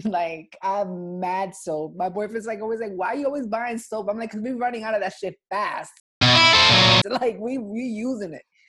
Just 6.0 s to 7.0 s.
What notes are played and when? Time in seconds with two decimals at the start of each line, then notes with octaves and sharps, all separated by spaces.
6.22 B2
6.35 E4
6.53 A4 C5
6.69 A#2 F#3